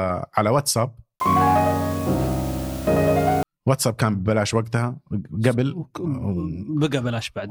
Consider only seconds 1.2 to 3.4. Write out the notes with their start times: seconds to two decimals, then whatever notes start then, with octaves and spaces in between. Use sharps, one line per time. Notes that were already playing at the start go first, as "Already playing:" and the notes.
1.21 C6
1.25 F#2 D#3 A#3 C#6
1.36 F#5
1.41 G#5
1.46 F#5
1.55 D#5
1.66 D#5
2.06 C2 C3 F#3 C4 D#4
2.86 F#2 D#3 G#3 C#4 F4 D#5
2.96 D#5
3.07 D#5
3.16 F5
3.27 F#5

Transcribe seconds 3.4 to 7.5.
واتساب كان ببلاش وقتها قبل. بقى ببلاش بعد.